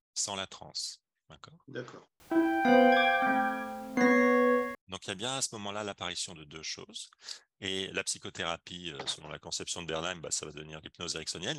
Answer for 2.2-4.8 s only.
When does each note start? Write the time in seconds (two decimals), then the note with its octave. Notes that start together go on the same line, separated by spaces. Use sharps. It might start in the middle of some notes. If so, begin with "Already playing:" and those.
2.31 E4 G5
2.65 B3 C5 F5
2.92 D6 G#6
3.22 A3 C4
3.97 B3 C#5 A#6 C7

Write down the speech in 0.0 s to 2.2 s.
sans la transe. D'accord? D'accord.